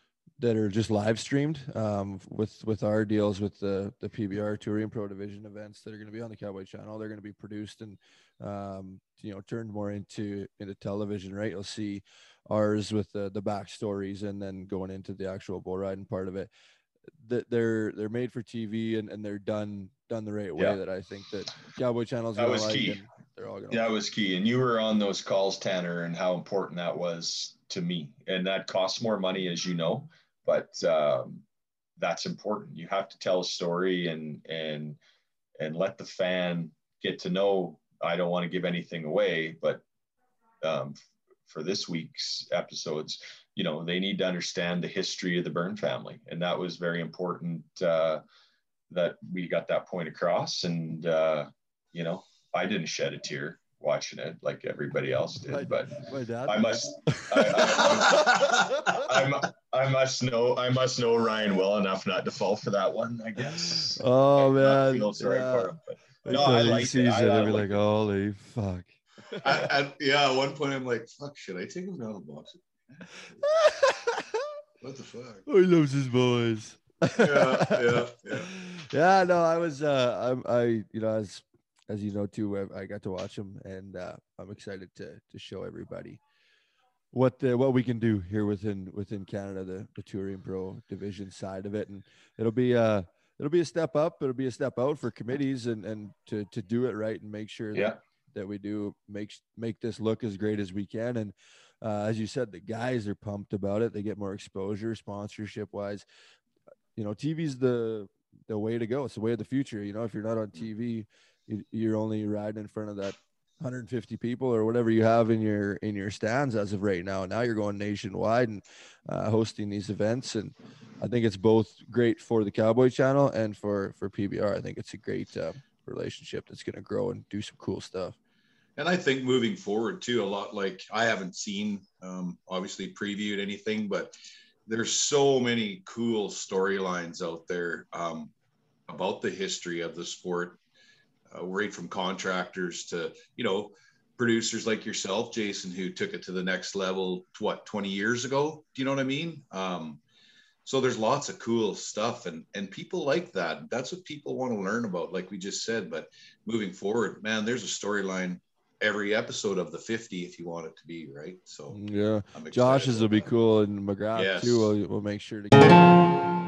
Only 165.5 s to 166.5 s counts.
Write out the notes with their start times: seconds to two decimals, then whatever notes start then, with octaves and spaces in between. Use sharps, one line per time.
165.52 C#3
165.61 D#3
165.69 F3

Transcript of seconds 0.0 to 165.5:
that are just live streamed. Um, with with our deals with the the PBR Touring Pro Division events that are going to be on the Cowboy Channel, they're going to be produced and um, you know turned more into into television. Right? You'll see ours with the the backstories and then going into the actual bull riding part of it. That they're they're made for TV and, and they're done done the right way. Yeah. That I think that Cowboy Channel's That was like key. they're all gonna. that was key and you were on those calls tanner and how important that was to me and that costs more money as you know but um, that's important. You have to tell a story and and and let the fan get to know i don't want to give anything away but um, for this week's episodes you know they need to understand the history of the Byrne family. And that was very important uh, that we got that point across. And uh, you know I didn't shed a tear watching it like everybody else did, but My dad. I must, I, I, I, I must know, I must know Ryan well enough not to fall for that one, I guess. oh Not man. feel sorry yeah. for him, but Wait No, I he liked it. sees I- it. I I'll be like, holy fuck. I, I, yeah, at one point I'm like, fuck, should I take him down the box? What the fuck? Oh, he loves his boys. Yeah, yeah, yeah. yeah. No, I was. Uh, I'm. I. You know, as as you know too, I, I got to watch them, and uh, I'm excited to to show everybody what the what we can do here within within Canada, the the touring pro division side of it, and it'll be uh it'll be a step up. It'll be a step out for committees and and to to do it right and make sure that yeah, that we do make make this look as great as we can. And uh, as you said, the guys are pumped about it. They get more exposure, sponsorship wise. You know, TV's the the way to go. It's the way of the future. You know, if you're not on TV, you're only riding in front of that 150 people or whatever you have in your in your stands as of right now. Now you're going nationwide and uh, hosting these events, and I think it's both great for the Cowboy Channel and for for PBR. I think it's a great uh, relationship that's going to grow and do some cool stuff. And I think moving forward too, a lot like I haven't seen um, obviously previewed anything, but there's so many cool storylines out there um, about the history of the sport uh, right from contractors to you know producers like yourself jason who took it to the next level what 20 years ago? Do you know what i mean? Um, so there's lots of cool stuff and and people like that. That's what people want to learn about like we just said but moving forward man there's a storyline every episode of the 50 if you want it to be right? So yeah. Josh's will be cool and mcgrath yes. too we'll, we'll make sure to